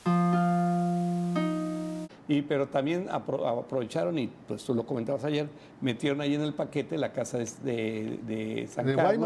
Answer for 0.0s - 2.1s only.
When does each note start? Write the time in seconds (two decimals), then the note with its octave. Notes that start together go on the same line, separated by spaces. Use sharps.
0.06 F3
0.33 F4
1.35 D#4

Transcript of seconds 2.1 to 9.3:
Y, pero también apro- aprovecharon, y pues tú lo comentabas ayer, metieron ahí en el paquete la casa de, de, de San De Carlos.